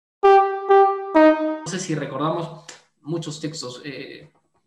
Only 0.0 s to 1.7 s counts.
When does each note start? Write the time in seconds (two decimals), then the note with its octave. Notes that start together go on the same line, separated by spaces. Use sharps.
0.24 G4
0.69 G4
1.15 D#4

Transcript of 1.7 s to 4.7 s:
Sé si recordamos muchos textos, eh,